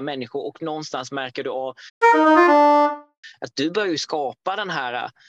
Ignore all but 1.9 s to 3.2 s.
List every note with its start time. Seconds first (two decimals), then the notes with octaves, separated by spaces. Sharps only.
2.02 A#4
2.14 D#4
2.25 D#4
2.36 F4
2.47 D4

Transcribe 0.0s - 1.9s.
människor. Och någonstans märker du av